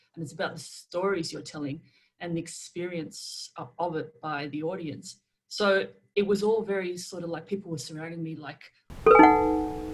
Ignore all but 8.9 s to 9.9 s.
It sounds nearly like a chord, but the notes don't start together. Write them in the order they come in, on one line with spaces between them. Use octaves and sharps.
A4 B4 G#5 D#4 F#5